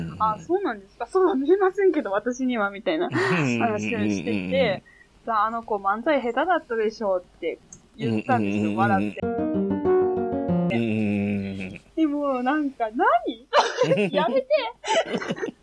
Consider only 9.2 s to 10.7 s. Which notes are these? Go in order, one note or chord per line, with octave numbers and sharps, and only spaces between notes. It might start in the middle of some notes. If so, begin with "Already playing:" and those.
A#3
D#4
G3
D4
F#4
A#3
A#3
C#4
F3